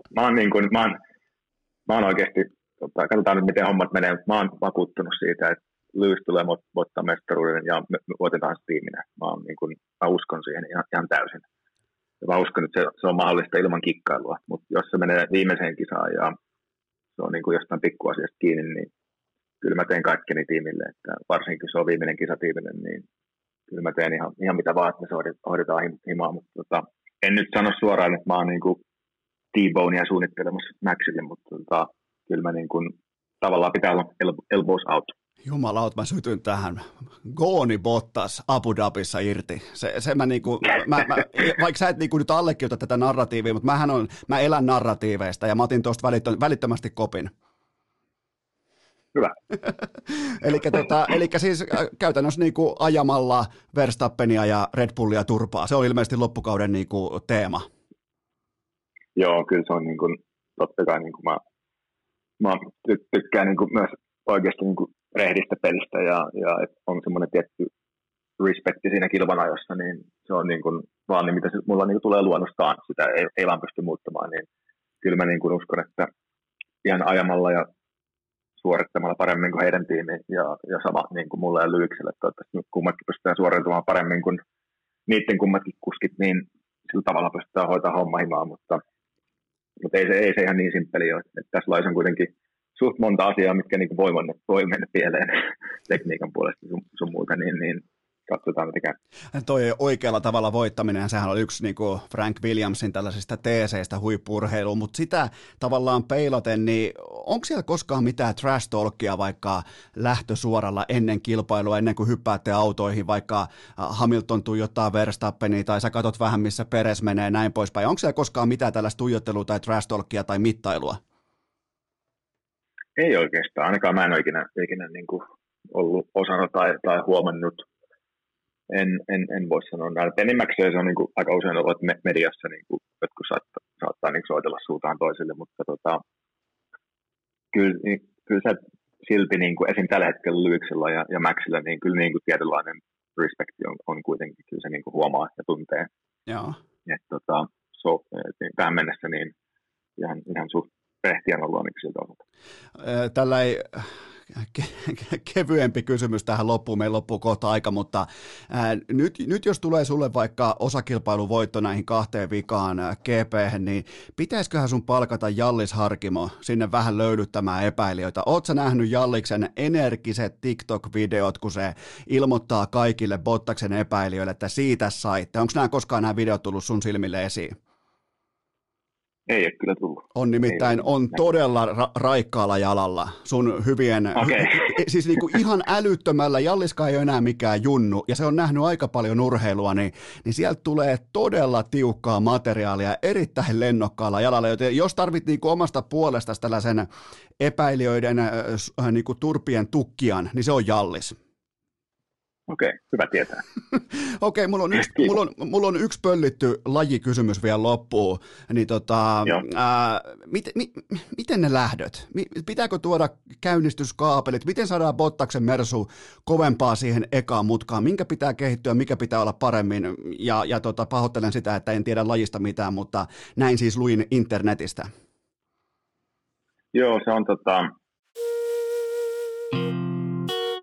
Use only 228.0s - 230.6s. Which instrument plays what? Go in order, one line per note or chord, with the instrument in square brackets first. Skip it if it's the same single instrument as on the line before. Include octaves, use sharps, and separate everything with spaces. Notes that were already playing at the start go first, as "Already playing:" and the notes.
[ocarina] A#4
[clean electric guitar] C3 F3
[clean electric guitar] F#4 [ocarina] A#4